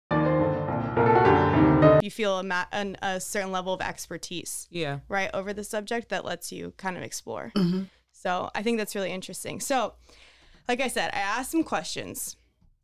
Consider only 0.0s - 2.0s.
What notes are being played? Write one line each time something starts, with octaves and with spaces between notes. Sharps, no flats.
D#2 D#3 D5
C5
G2 D3
C2 A#2
C2 A#2 A#4
A4
F#4
F#2 D3 G4
D2 C3 D#3
D3 D#5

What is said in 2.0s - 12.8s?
You feel a, ma- an, a certain level of expertise, Yeah. right, over the subject that lets you kind of explore. Mm-hmm. So I think that's really interesting. So, like I said, I asked some questions.